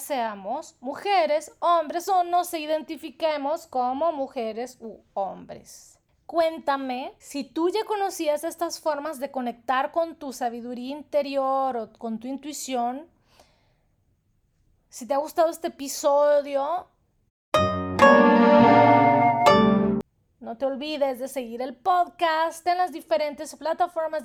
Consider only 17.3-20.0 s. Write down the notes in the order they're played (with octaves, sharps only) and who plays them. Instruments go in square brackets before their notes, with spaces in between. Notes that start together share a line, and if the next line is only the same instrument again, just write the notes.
[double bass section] F#2 [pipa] D#5
[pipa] B2 C#5 [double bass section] G3 G#3 B3 [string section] A#3 D4
[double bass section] A#2 C#3 B3 [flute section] F5 F#5 A#5
[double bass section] D2 C3 A3 [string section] G3 [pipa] A4 D5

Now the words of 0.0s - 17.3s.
seamos mujeres, hombres o nos identifiquemos como mujeres u hombres. Cuéntame si tú ya conocías estas formas de conectar con tu sabiduría interior o con tu intuición si te ha gustado este episodio,